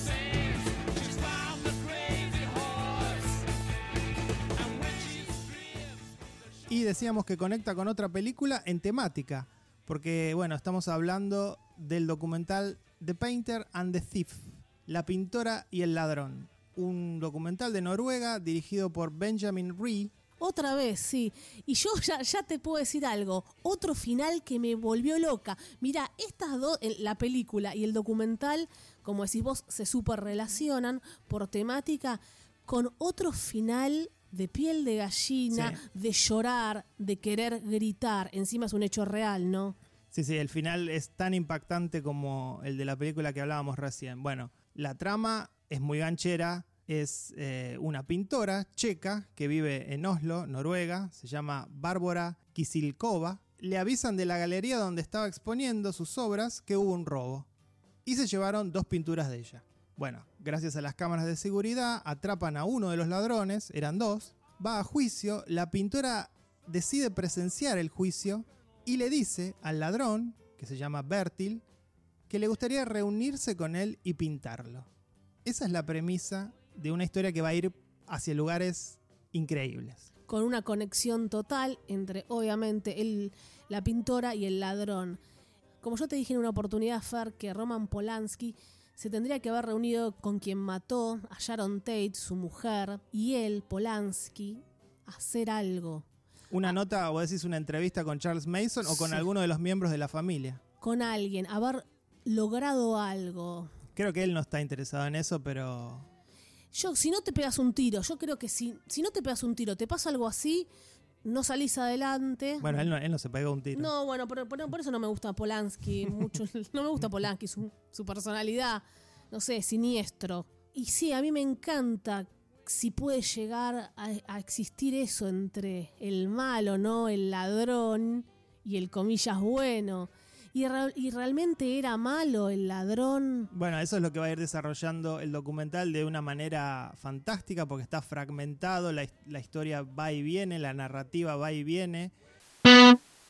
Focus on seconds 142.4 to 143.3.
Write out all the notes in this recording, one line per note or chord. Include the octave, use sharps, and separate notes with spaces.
B3